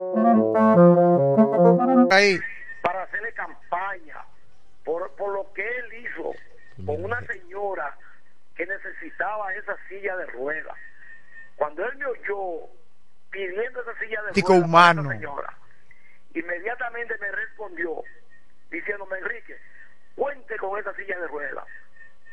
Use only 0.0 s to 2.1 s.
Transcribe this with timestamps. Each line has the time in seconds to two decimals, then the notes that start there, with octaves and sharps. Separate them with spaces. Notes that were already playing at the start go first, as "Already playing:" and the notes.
Already playing: F#3
0.13 F3 A3
0.23 A#3
0.33 A2 A3
0.55 A2 A3
0.76 F3
0.95 F3
1.17 C#3
1.37 C#3 A3
1.51 A3
1.57 F3
1.65 A#3
1.77 F3 B3
1.86 C4
1.95 B3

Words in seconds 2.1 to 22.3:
ahí. para hacerle campaña por, por lo que él hizo con una señora que necesitaba esa silla de ruedas. Cuando él me oyó pidiendo esa silla de Tico ruedas para humano. esa señora, inmediatamente me respondió diciéndome, Enrique, cuente con esa silla de ruedas.